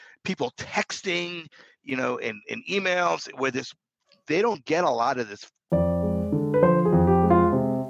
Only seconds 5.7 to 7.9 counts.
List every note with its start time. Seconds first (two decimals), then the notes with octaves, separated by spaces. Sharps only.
5.72 F2 D5
6.02 G#3
6.32 D3
6.54 B4
6.62 F3 C5
6.85 G#4
6.93 F2
7.07 G4
7.23 G#3
7.30 F4
7.53 C3